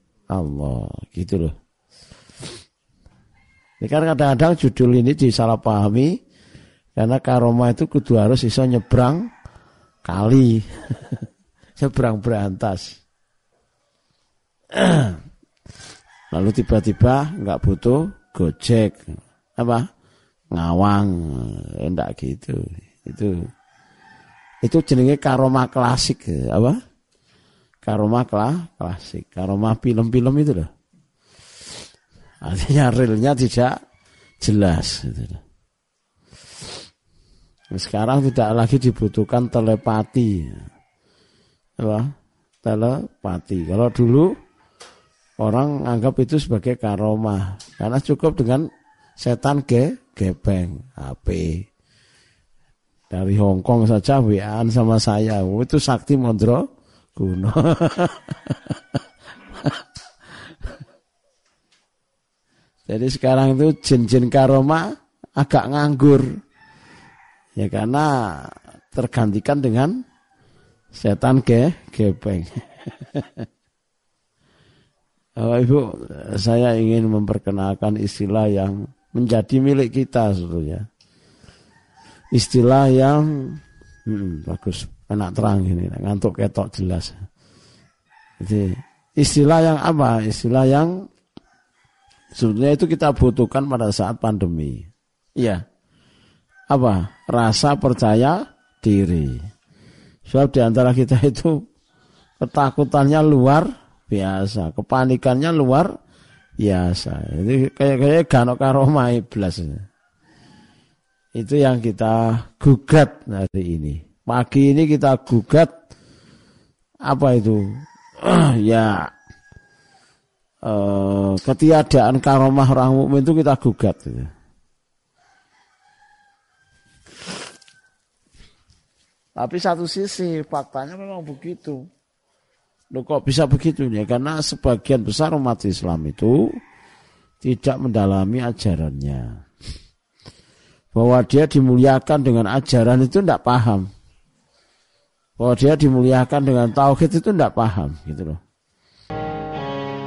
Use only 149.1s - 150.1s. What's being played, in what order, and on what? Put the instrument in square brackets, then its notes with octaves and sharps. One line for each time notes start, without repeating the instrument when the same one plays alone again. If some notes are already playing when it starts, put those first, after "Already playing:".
Already playing: [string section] A#1 G#2 F3 G#3 C#4 [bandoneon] D#3
[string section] G#2 G3 C#4 [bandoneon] C#3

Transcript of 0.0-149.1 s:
Allah gitu loh. Ini kan kadang-kadang judul ini disalahpahami karena karoma itu kudu harus bisa nyebrang kali. nyebrang berantas. lalu tiba-tiba nggak butuh gojek. Apa? Ngawang. Enggak gitu. Itu itu jenenge karoma klasik. Apa? Karoma kla, klasik. Karoma film-film itu loh. Artinya realnya tidak jelas gitu sekarang tidak lagi dibutuhkan telepati. Apa? Telepati. Kalau dulu orang anggap itu sebagai karomah. Karena cukup dengan setan ge gepeng HP dari Hongkong saja WA sama saya. Oh, itu sakti mondro kuno. Jadi sekarang itu jin-jin karoma agak nganggur. Ya karena tergantikan dengan setan ge gepeng Bapak Ibu, saya ingin memperkenalkan istilah yang menjadi milik kita sebetulnya. Istilah yang hmm, bagus, enak terang ini, ngantuk ketok jelas. Jadi istilah yang apa? Istilah yang sebetulnya itu kita butuhkan pada saat pandemi. Iya. Apa? Rasa percaya diri. Sebab di antara kita itu ketakutannya luar biasa. Kepanikannya luar biasa. Itu kayak kayak gano karoma iblis. Itu yang kita gugat hari ini. Pagi ini kita gugat apa itu? ya eh, ketiadaan karomah orang mukmin itu kita gugat. Tapi satu sisi faktanya memang begitu. Loh kok bisa begitu ya? Karena sebagian besar umat Islam itu tidak mendalami ajarannya. Bahwa dia dimuliakan dengan ajaran itu tidak paham. Bahwa dia dimuliakan dengan tauhid itu tidak paham gitu loh.